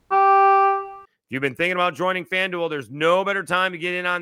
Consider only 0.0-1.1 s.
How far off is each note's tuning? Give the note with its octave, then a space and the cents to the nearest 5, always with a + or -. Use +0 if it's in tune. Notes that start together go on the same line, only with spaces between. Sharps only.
G4 +0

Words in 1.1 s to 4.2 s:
If you've been thinking about joining FanDuel, there's no better time to get in on